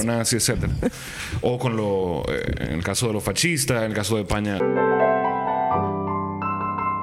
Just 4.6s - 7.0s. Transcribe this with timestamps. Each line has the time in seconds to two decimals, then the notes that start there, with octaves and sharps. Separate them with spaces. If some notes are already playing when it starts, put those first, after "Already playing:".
Already playing: C3 G3 B3 G4 A4 B4
4.76 A4 C5
4.91 F#5
5.00 C5 E5
5.24 G5 B5
5.43 G5
5.47 F#5 A5
5.71 G2 E3 G3 B5 D6
6.07 A5 C6
6.42 C6 E6
6.61 C6 E6
6.78 C6 E6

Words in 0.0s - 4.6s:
con los nazis, etcétera, o con lo, eh, en el caso de los fascistas, en el caso de España,